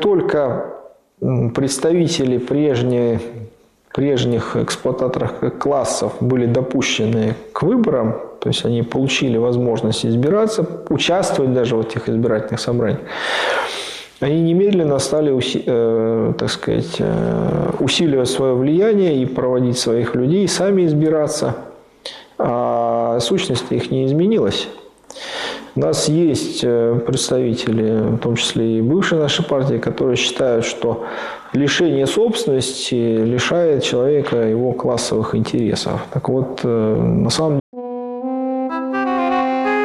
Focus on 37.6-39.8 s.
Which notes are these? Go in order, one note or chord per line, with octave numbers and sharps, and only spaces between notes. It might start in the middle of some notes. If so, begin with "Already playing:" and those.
B3
C4
C4 E4
G4
F#4
F4
F#4
G#4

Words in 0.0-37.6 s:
только представители прежней прежних эксплуататоров классов были допущены к выборам, то есть они получили возможность избираться, участвовать даже в этих избирательных собраниях, они немедленно стали, э, так сказать, э, усиливать свое влияние и проводить своих людей, сами избираться. А сущность их не изменилась. У нас есть э, представители, в том числе и бывшей нашей партии, которые считают, что лишение собственности лишает человека его классовых интересов. Так вот, э, на самом